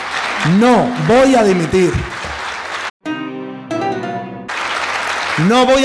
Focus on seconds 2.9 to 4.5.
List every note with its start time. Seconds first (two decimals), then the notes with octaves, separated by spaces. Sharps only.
3.05 C3 D#3 G3 C4 D#4
3.70 C2 A#2 F#3 B3 E4
3.81 G4
3.92 F#4
4.03 F4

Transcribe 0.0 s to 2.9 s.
No voy a dimitir.